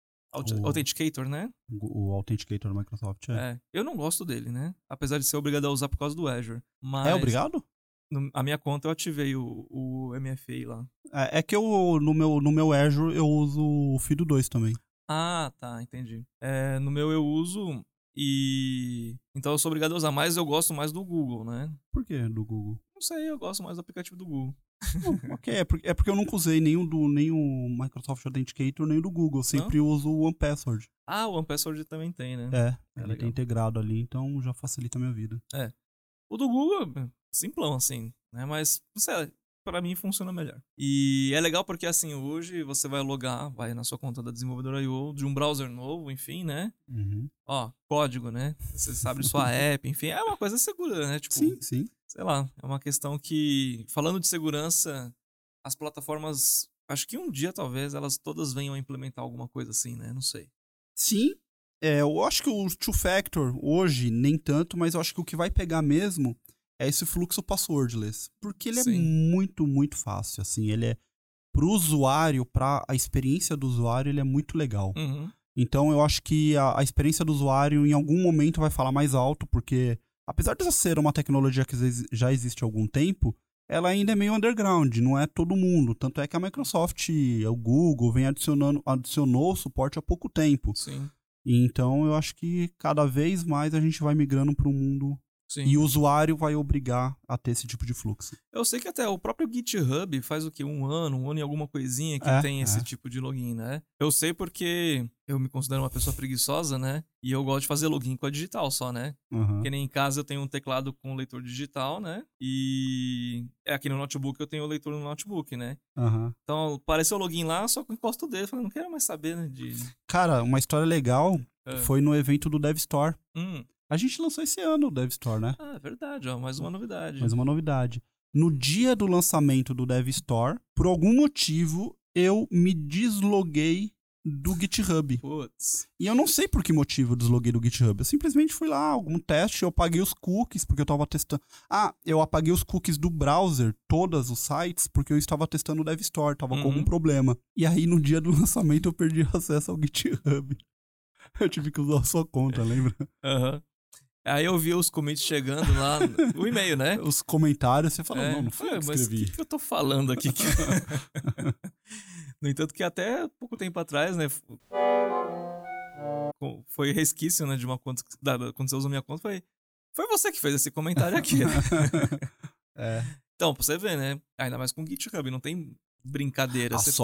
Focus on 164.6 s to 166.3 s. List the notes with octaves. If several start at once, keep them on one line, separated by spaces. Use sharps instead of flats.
G3 B3 G#4 B4 D5
F#3 B3 F4 G#4
F3
F#5
A#2 D3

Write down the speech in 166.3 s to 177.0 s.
foi resquício, né, de uma conta, da, quando você usa a minha conta, foi, foi você que fez esse comentário aqui. né? é. Então, pra você ver, né, ainda mais com GitHub, não tem brincadeira, Ah, você só-